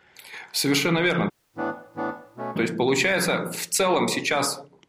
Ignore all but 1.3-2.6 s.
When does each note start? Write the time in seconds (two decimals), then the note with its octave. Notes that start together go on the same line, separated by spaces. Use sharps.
1.56 A2 E3 B3 D4
1.96 A2 E3 B3 D4
2.36 B2 A3 C#4